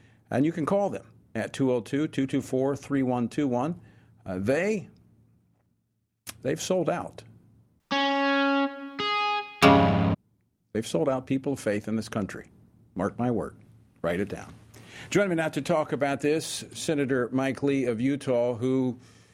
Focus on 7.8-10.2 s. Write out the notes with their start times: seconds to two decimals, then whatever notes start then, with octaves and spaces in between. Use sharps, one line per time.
7.92 C#4
9.00 G#4
9.62 F2 G#2 C#3 G3 G#3